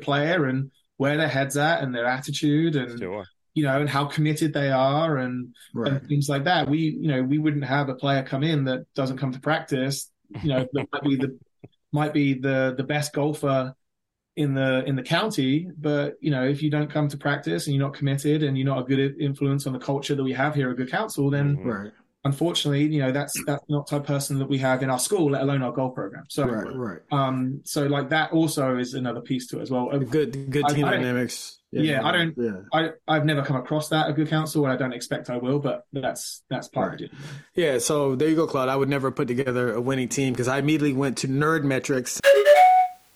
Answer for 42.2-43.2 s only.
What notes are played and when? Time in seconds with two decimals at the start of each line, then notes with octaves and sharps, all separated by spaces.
42.24 C#5
42.35 G#4
42.45 D5
42.55 F#5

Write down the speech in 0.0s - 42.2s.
player and where their heads at and their attitude and Sure. you know and how committed they are and Right. and things like that. We, you know, we wouldn't have a player come in that doesn't come to practice. You know, that might be the might be the the best golfer in the in the county, but you know, if you don't come to practice and you're not committed and you're not a good influence on the culture that we have here at Good Counsel, then Mhm. Unfortunately, you know, that's that's not the type of person that we have in our school, let alone our golf program. So, Right. Right. um, so like that also is another piece to it as well. Good. Good team I dynamics. Yeah, I don't- Yeah. I I've never come across that at Good Counsel, and I don't expect I will, but that's that's part of it. Yeah, so there you go, Claude. I would never put together a winning team because I immediately went to nerd metrics